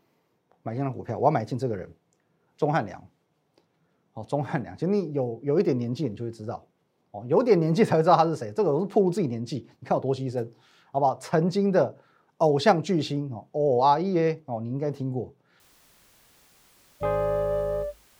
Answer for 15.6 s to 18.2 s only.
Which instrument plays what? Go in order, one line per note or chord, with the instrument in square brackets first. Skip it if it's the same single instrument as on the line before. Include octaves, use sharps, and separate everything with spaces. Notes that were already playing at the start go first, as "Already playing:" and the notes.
[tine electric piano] G#1 G#4 C5 [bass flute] D5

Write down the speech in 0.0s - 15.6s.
买进一档股票，我要买进这个人，钟汉良。哦，钟汉良，其实你有有一点年纪，你就会知道，哦，有点年纪才会知道他是谁。这个都是暴露自己年纪，你看有多牺牲，好不好？曾经的 偶像巨星哦，O R E A 哦，你应该听过。